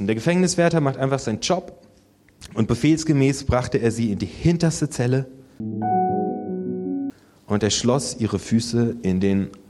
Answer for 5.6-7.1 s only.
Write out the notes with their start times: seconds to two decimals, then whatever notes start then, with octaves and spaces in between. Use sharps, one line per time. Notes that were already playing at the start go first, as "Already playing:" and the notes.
Already playing: A2
5.72 A3
5.82 F#5
5.91 F#3
6.09 G#2
6.28 B3
6.47 F#3
6.66 B2
6.84 C#4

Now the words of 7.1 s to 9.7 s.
und er schloss ihre Füße in den